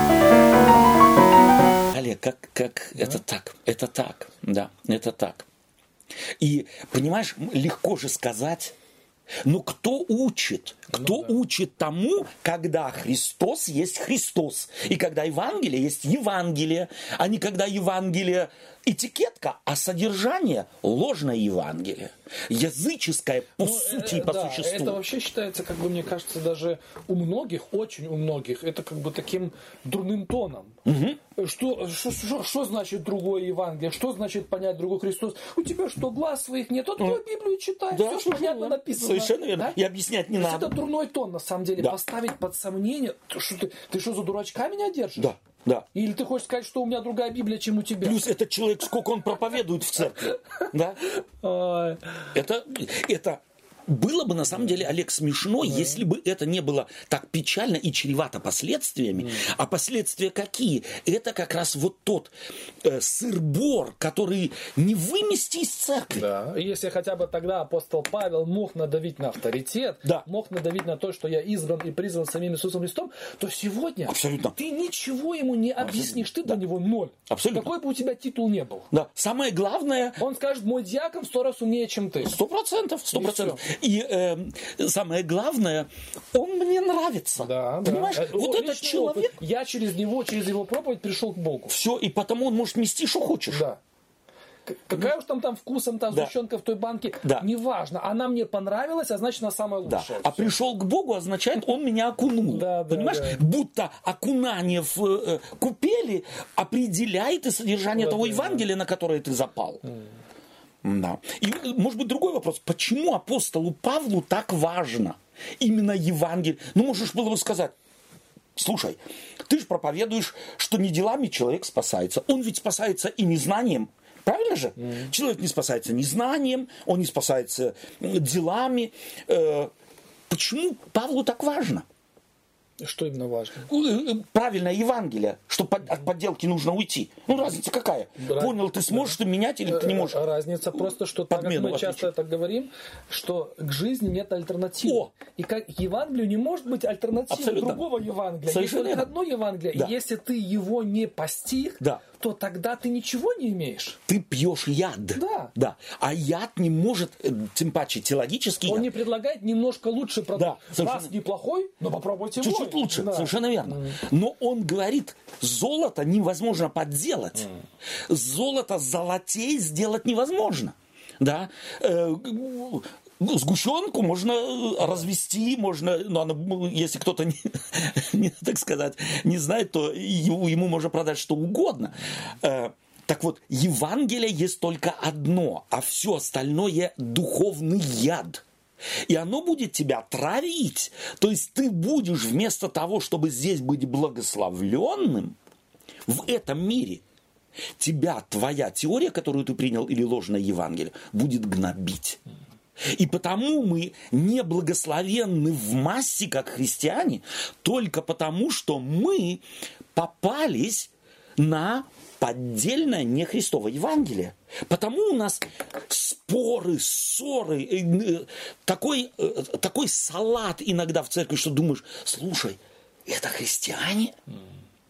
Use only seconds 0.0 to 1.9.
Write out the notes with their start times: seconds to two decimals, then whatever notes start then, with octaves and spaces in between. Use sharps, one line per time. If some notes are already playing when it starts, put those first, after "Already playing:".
Already playing: D2
0.09 E4
0.21 D5
0.30 A#3
0.52 D2 B4
0.68 A#5
0.74 A#3
0.84 B5
0.95 E4
1.00 C#6
1.16 F#3 B5
1.32 A#5
1.37 B3
1.49 G5
1.59 F#3
1.64 F#5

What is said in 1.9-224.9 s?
Олег, как, как да? это так, это так, да, это так. И, понимаешь, легко же сказать, но кто учит? Кто ну, да. учит тому, когда Христос есть Христос, и когда Евангелие есть Евангелие, а не когда Евангелие этикетка, а содержание ложное Евангелие. Языческое по ну, сути и по да, существу. Это вообще считается, как бы мне кажется, даже у многих, очень у многих, это как бы таким дурным тоном. Угу. Что, что, что, что значит другое Евангелие? Что значит понять другой Христос? У тебя что, глаз своих нет? Вот твою Библию читай, да, все понятно написано. Совершенно верно. Да? И объяснять не надо. Это дурной тон, на самом деле. Да. Поставить под сомнение, что ты, ты что, за дурачка меня держишь? Да. Да. Или ты хочешь сказать, что у меня другая Библия, чем у тебя? Плюс этот человек, сколько он проповедует в церкви. Да? Это, это было бы на самом деле, Олег, смешно, да. если бы это не было так печально и чревато последствиями. Да. А последствия какие? Это как раз вот тот э, сырбор, который не вымести из церкви. Да. Если хотя бы тогда апостол Павел мог надавить на авторитет, да. мог надавить на то, что я избран и призван самим Иисусом Христом, то сегодня Абсолютно. ты ничего ему не объяснишь, ты да. для него ноль. Абсолютно. Какой бы у тебя титул не был. Да. Самое главное... Он скажет, мой диакон в сто раз умнее, чем ты. Сто процентов, сто процентов. И э, самое главное, он мне нравится. Да, Понимаешь? Да. Вот О, этот человек... Опыт. Я через него, через его проповедь пришел к Богу. Все, и потому он может нести, что хочешь. Да. Какая уж там там вкусом там да. сгущенка в той банке, да. неважно. Она мне понравилась, а значит, она самая лучшая. Да. А пришел к Богу означает, он меня окунул. Да, да, Понимаешь? Да. Будто окунание в э, купели определяет и содержание да, того да, Евангелия, да. на которое ты запал. Mm. Да. И, может быть, другой вопрос. Почему апостолу Павлу так важно именно Евангелие? Ну, можешь было бы сказать, слушай, ты же проповедуешь, что не делами человек спасается. Он ведь спасается и незнанием. Правильно же? Mm. Человек не спасается незнанием, он не спасается делами. Э, почему Павлу так важно? Что именно важно? Э, правильное Евангелие, что под, от подделки нужно уйти. Ну, разница какая? Раз... Понял, ты сможешь ты менять или ты не можешь? Разница просто, что так, как мы часто так говорим, что к жизни нет альтернативы. О! И как Евангелию не может быть альтернативы Абсолютно. другого Евангелия. Совершенно есть только одно Евангелие. Да. И если ты его не постиг, да. То тогда ты ничего не имеешь. Ты пьешь яд. Да. да. А яд не может, э, тем паче теологический Он яд. не предлагает немножко лучше продукт. Да, Раз неплохой, но попробуйте Чуть-чуть будет лучше, да. совершенно верно. Mm. Но он говорит, золото невозможно подделать. Mm. Золото золотей сделать невозможно. Да? Э, сгущенку можно развести, можно, но она, если кто-то, не, не, так сказать, не знает, то ему, ему можно продать что угодно. Э, так вот, Евангелие есть только одно, а все остальное духовный яд– и оно будет тебя травить. То есть ты будешь вместо того, чтобы здесь быть благословленным, в этом мире, тебя твоя теория, которую ты принял, или ложное Евангелие, будет гнобить. И потому мы не благословенны в массе, как христиане, только потому, что мы попались на поддельное не Христово Евангелие. Потому у нас споры, ссоры, э, э, такой, э, такой салат иногда в церкви, что думаешь, слушай, это христиане?